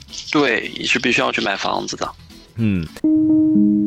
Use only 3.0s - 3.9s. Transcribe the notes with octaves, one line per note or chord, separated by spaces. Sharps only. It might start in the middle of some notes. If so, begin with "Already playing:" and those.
D#4
D#4
G#3